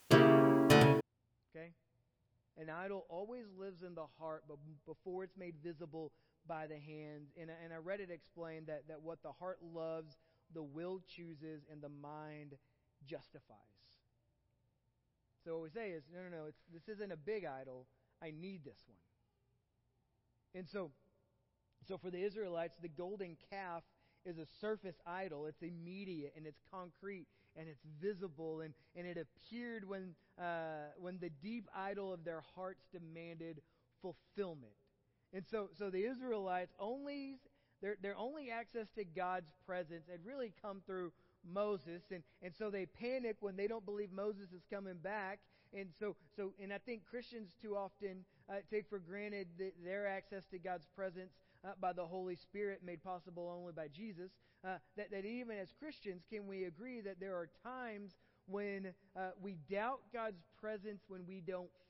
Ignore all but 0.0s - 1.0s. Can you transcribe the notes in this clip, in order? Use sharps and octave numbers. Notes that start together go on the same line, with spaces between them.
C#3 A#3 E4 G4
D2 D3
C#3